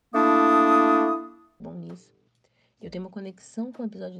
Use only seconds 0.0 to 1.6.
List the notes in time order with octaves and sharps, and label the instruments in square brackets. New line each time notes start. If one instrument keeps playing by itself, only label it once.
[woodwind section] A3 A#3 D4 E4 D#6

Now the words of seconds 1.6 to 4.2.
bom nisso. Eu tenho uma conexão com o episódio